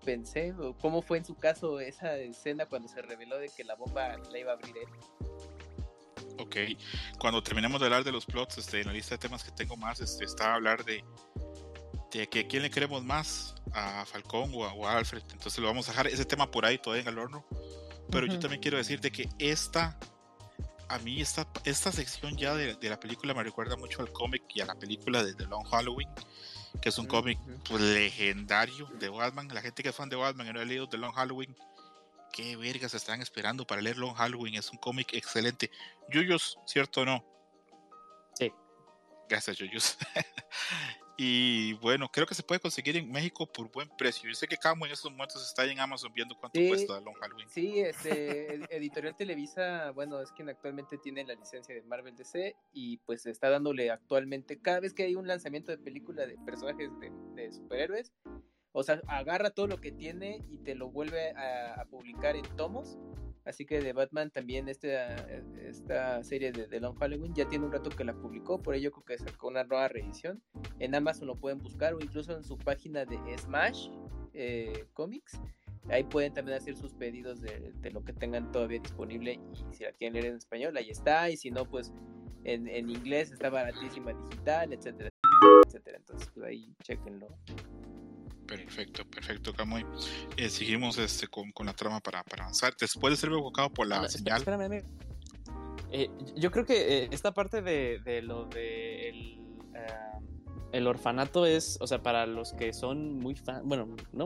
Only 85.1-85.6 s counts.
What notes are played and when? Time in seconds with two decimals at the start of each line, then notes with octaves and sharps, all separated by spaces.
85.24 E6
85.32 D#6
85.42 D#4 G#4 B4 C#6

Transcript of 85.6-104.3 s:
etcétera. Entonces, pues ahí chequenlo. Perfecto, perfecto, Camuy. Eh, seguimos este, con, la trama para, avanzar. Después de ser evocado por la señal. Espérame, eh, yo creo que eh, esta parte de, lo de el, el, orfanato es, o sea, para los que son muy fans, bueno, no